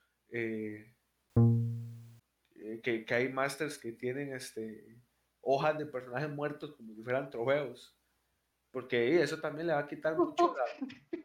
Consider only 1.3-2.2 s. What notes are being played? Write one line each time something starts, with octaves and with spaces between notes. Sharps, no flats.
A#2